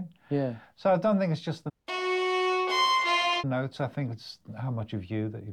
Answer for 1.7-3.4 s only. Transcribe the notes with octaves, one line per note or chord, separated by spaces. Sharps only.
F#4
C6
F4